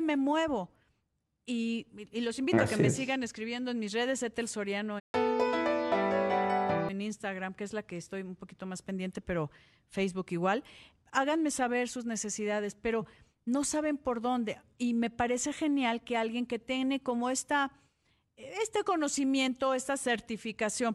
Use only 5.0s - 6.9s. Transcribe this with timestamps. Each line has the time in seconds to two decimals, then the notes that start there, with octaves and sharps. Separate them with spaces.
5.14 B3 A4
5.40 B4
5.53 E4
5.66 D5
5.92 G3 E5
6.11 C#5
6.30 G3 F#5
6.50 F#5
6.69 E3 D5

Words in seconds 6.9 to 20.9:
en Instagram, que es la que estoy un poquito más pendiente, pero Facebook igual. Háganme saber sus necesidades, pero no saben por dónde. Y me parece genial que alguien que tiene como esta, este conocimiento, esta certificación,